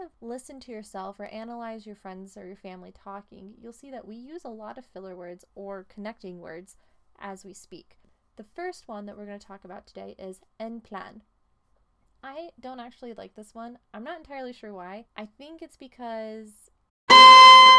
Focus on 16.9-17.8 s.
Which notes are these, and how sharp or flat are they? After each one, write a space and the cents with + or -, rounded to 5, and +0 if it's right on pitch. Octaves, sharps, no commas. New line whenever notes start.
C5 +15 C6 -25